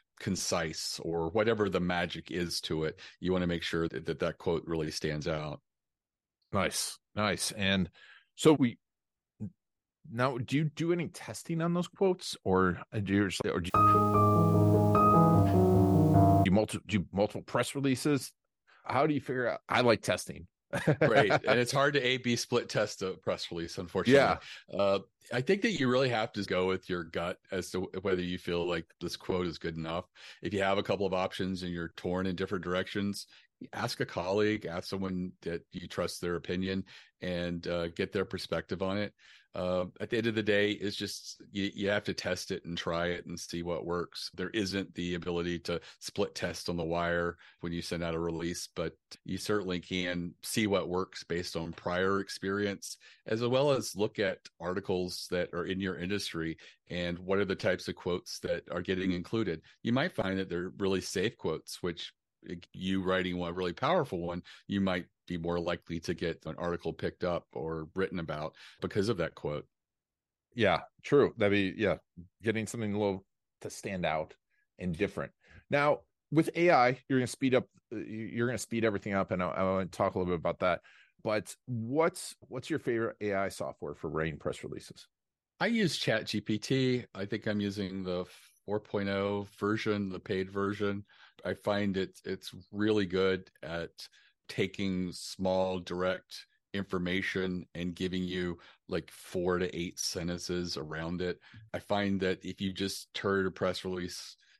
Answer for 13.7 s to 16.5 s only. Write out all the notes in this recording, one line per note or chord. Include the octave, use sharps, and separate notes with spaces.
G#2 D#6
G#3
G#2 D6
E3
G#2
G#3
G#2 D#6
E3
G2
F#3
G2
D#3
G2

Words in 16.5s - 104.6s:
you do you multiple press releases? How do you figure out? I like testing. Right, and it's hard to A B split test a press release. Unfortunately, yeah. Uh, I think that you really have to go with your gut as to whether you feel like this quote is good enough. If you have a couple of options and you're torn in different directions, ask a colleague, ask someone that you trust their opinion, and uh, get their perspective on it. Uh, at the end of the day, it's just you, you have to test it and try it and see what works. There isn't the ability to split test on the wire when you send out a release, but you certainly can see what works based on prior experience, as well as look at articles that are in your industry and what are the types of quotes that are getting included. You might find that they're really safe quotes, which you writing one really powerful one, you might be more likely to get an article picked up or written about because of that quote. Yeah, true. That'd be yeah, getting something a little to stand out and different. Now, with AI, you're going to speed up. Uh, you're going to speed everything up, and I, I want to talk a little bit about that. But what's what's your favorite AI software for writing press releases? I use ChatGPT. I think I'm using the 4.0 version, the paid version. I find it it's really good at taking small direct information and giving you like four to eight sentences around it. I find that if you just turn a press release